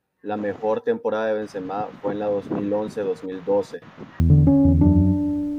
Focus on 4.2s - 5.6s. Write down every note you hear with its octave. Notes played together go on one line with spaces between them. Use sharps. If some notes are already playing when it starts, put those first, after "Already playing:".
Already playing: E2
D3
D3 C#4
E2
F#2 D4